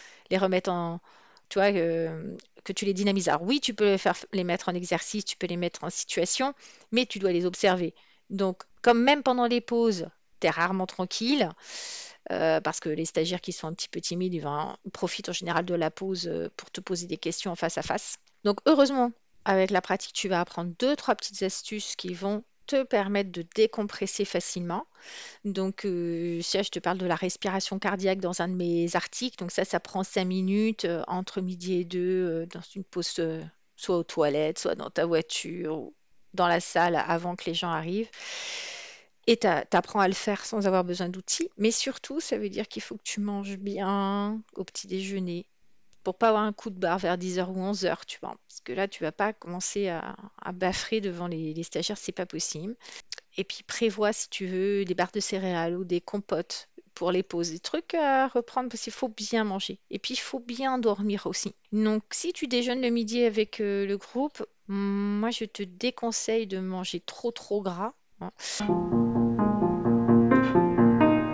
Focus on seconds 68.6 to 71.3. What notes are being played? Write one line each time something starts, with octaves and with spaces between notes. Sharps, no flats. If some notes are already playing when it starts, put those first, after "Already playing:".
Already playing: G#3
F3
A#2
A#2
G#3
F3
A#2
A#2
C4
F3
A#2
D#4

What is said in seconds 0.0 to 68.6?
les remettes en, tu vois, que tu les dynamises. Alors oui, tu peux les faire les mettre en exercice, tu peux les mettre en situation, mais tu dois les observer. Donc, comme même pendant les pauses, tu es rarement tranquille, euh, parce que les stagiaires qui sont un petit peu timides, ils profitent en général de la pause euh, pour te poser des questions face à face. Donc heureusement, avec la pratique, tu vas apprendre deux, trois petites astuces qui vont te permettre de décompresser facilement. Donc, euh, ça, je te parle de la respiration cardiaque dans un de mes articles. Donc, ça, ça prend 5 minutes entre midi et deux dans une pause, soit aux toilettes, soit dans ta voiture, ou dans la salle avant que les gens arrivent. Et tu apprends à le faire sans avoir besoin d'outils. Mais surtout, ça veut dire qu'il faut que tu manges bien au petit déjeuner pour pas avoir un coup de barre vers 10h ou 11h, tu vois. Parce que là, tu vas pas commencer à, à baffrer devant les, les stagiaires, c'est pas possible. Et puis prévois, si tu veux, des barres de céréales ou des compotes pour les pauses, des trucs à reprendre parce qu'il faut bien manger. Et puis il faut bien dormir aussi. Donc si tu déjeunes le midi avec euh, le groupe, moi je te déconseille de manger trop trop gras Hein,